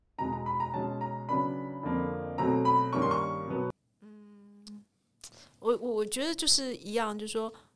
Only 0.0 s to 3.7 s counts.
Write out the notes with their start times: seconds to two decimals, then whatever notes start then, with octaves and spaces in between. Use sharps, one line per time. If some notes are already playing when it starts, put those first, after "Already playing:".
0.18 E2 B2 G#3 A#5
0.33 A#5
0.46 B5
0.60 A#5
0.74 B2 G#3 C#4 A5
1.01 A#5
1.29 C#3 F#3 B3 D4 B5
1.83 F2 D3 F3 A#3
2.38 B2 F#3 A3 C4 A#5
2.65 B5
2.93 G2 D#3 G3 A#3 C#4 C#6
3.02 C6
3.11 C#6
3.48 B2 F#3 B3